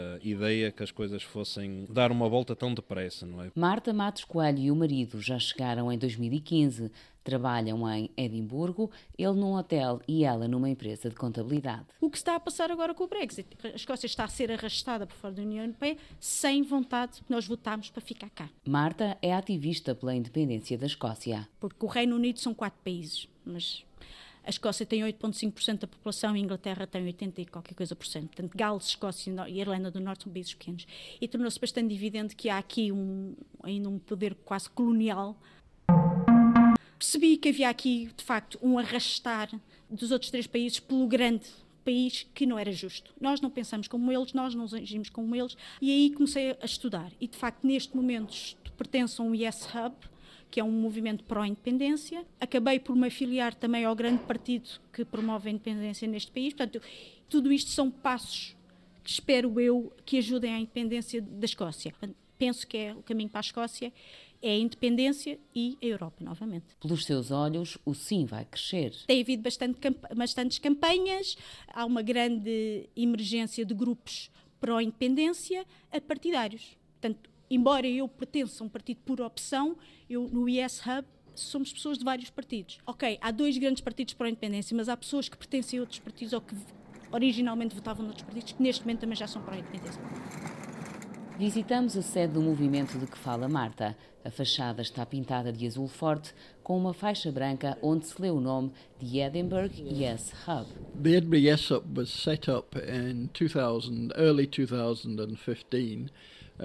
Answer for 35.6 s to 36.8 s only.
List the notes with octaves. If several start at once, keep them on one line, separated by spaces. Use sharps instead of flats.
F3
D#3
A#3
A#3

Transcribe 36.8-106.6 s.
Percebi que havia aqui, de facto, um arrastar dos outros três países pelo grande país que não era justo. Nós não pensamos como eles, nós não agimos como eles. E aí comecei a estudar. E, de facto, neste momento pertenço a um Yes Hub, que é um movimento pró-independência. Acabei por me afiliar também ao grande partido que promove a independência neste país. Portanto, tudo isto são passos que espero eu que ajudem à independência da Escócia. Penso que é o caminho para a Escócia é a independência e a Europa novamente. Pelos seus olhos, o sim vai crescer. Tem havido bastante, bastantes campanhas, há uma grande emergência de grupos pró-independência a partidários. Portanto, embora eu pertença a um partido por opção, eu no IS Hub somos pessoas de vários partidos. Ok, há dois grandes partidos para a independência, mas há pessoas que pertencem a outros partidos ou que originalmente votavam noutros partidos que neste momento também já são para a independência. Visitamos a sede do movimento de que fala Marta. A fachada está pintada de azul forte, com uma faixa branca onde se lê o nome de Edinburgh Yes Hub. The Edinburgh Yes Hub was set up in 2000, early 2015